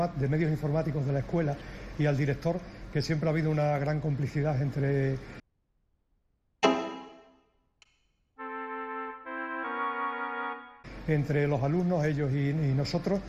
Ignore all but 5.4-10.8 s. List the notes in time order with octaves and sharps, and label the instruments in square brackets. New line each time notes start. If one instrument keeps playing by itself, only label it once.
[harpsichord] C4 E4 G#4 G5 A5
[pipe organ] C4 A4
C4 E4 C5
B3 C#4 A#4 C#6